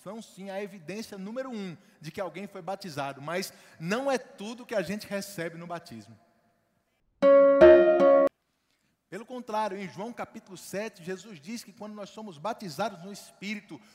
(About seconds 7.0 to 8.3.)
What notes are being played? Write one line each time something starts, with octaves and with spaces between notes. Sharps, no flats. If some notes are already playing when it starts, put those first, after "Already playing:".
C#4
F4 D#5
C#4